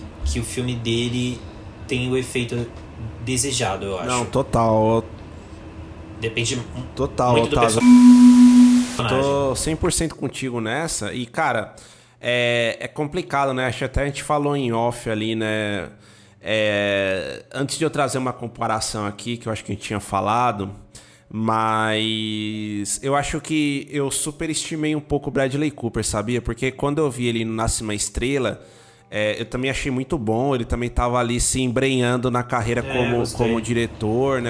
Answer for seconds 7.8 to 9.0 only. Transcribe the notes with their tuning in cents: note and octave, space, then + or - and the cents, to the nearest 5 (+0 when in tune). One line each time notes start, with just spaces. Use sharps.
B3 -5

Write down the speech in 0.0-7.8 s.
que o filme dele tenha o efeito desejado, eu acho. Não, total. Depende Total, muito do Otávio.